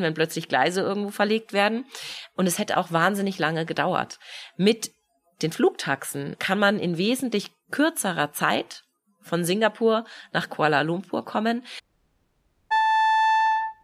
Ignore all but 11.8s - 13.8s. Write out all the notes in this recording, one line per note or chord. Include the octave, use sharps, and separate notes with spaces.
A5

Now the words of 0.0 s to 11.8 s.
wenn plötzlich Gleise irgendwo verlegt werden. Und es hätte auch wahnsinnig lange gedauert. Mit den Flugtaxen kann man in wesentlich kürzerer Zeit von Singapur nach Kuala Lumpur kommen.